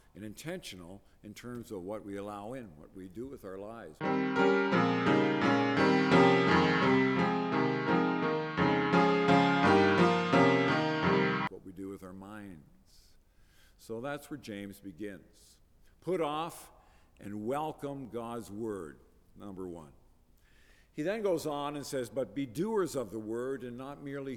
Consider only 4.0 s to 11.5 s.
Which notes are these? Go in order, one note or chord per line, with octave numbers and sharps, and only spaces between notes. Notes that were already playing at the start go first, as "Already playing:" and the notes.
D#3 G3 C4
G3 C#4 G4 A#4
A#2 F3 G#3 C4
C#3 G3 A#3 D#4
A#2 G#3 C#4
D#3 G3 C4
C3 F3 A#3 C#4 G4
F2 D#3 G#3
C3 G3 C4
F3 G#3 C4
C3 D#3 G#3
F3 G#3 C4 D#4 A#4
D#3 A#3 D#4
F2 C#3 G#3 D#4
F3 G#3 C#4 F4 G#4
C#3 F3 G#3 C#4 F4
G2 G3 A#3 D#4 G4
F3 A#3 F4
C3 F3 A#3 C#4
D#3 A#3 D#4
F2 C3 D#3 G3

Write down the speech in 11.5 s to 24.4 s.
what we do with our minds. So that's where James begins. Put off and welcome God's word, number one. He then goes on and says, But be doers of the word and not merely